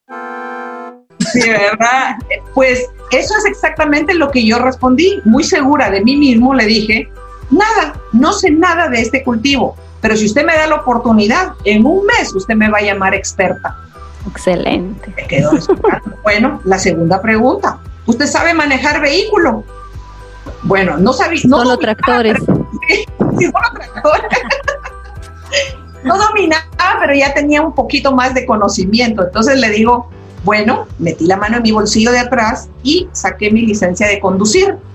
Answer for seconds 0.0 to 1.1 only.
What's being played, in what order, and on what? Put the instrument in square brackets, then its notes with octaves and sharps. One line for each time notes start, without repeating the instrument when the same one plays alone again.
[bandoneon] A#3 F4 A4 [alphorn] B3 [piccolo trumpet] G5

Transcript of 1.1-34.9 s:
Sí, ¿verdad? Pues eso es exactamente lo que yo respondí. Muy segura de mí mismo le dije, nada, no sé nada de este cultivo, pero si usted me da la oportunidad, en un mes usted me va a llamar experta. Excelente. bueno, la segunda pregunta. ¿Usted sabe manejar vehículo? Bueno, no sabía. No solo tractores. sí, solo tractores. no dominaba, pero ya tenía un poquito más de conocimiento. Entonces le digo, bueno, metí la mano en mi bolsillo de atrás y saqué mi licencia de conducir